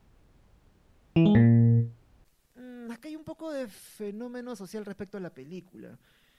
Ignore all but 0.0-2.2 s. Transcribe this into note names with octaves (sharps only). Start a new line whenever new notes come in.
E3
G#3
A#2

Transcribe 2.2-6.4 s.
mm, acá hay un poco de fenómeno social respecto a la película.